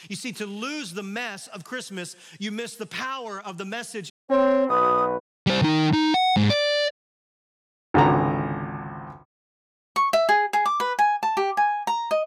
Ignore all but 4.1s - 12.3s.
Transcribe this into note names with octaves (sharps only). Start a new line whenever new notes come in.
C4 C#5
B1 F#4 B4 D#6
G3 C5
D#3 D#4
D#4
F#5
G#2
D5
G#1 C#2 D3 A#5
C#6
E5
G#4
G#4
D6
B4
G#5
A5
G4
G#5
A#5
D#5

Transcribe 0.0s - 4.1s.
You see, to lose the mess of Christmas, you miss the power of the message